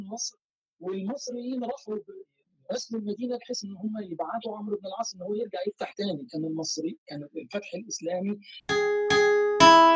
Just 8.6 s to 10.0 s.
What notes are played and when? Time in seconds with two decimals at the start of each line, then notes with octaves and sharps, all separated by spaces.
8.69 G#4
9.10 G#4
9.60 E4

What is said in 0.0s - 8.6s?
من مصر. والمصريين راحوا رسموا المدينة بحيث إن هم يبعتوا عمرو بن العاص إن هو يرجع يفتح تاني. كان المصري كان الفتح الإسلامي